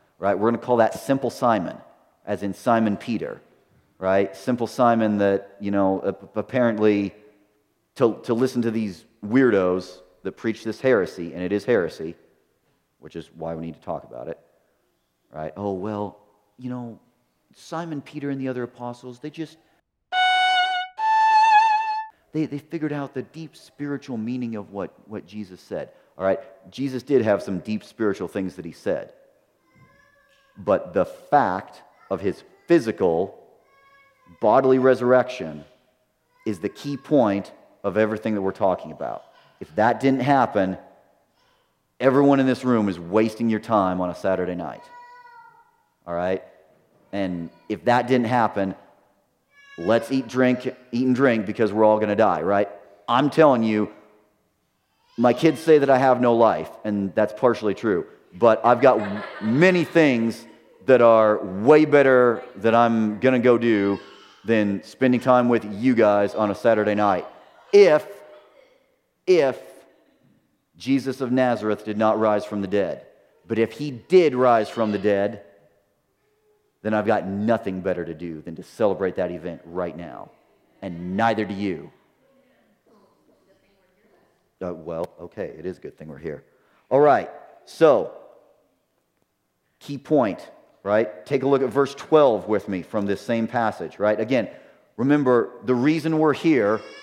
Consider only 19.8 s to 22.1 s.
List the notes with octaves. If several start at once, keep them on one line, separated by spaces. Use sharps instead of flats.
F#5
A5